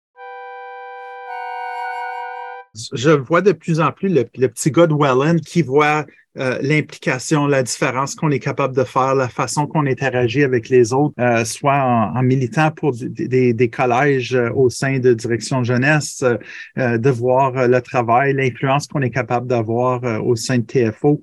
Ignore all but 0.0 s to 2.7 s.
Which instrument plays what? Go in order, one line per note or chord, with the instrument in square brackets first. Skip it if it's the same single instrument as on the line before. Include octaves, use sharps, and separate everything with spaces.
[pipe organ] B4 G5
[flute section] F#5 A#5 F#6